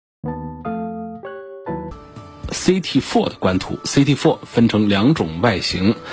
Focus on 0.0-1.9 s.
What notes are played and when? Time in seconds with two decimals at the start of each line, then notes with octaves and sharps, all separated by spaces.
0.24 D#2 B3 A5
0.65 F2 A3 A4 F5 D#6
1.23 G4 C#5 F#6
1.66 D#2 F#3 E4 B4 A5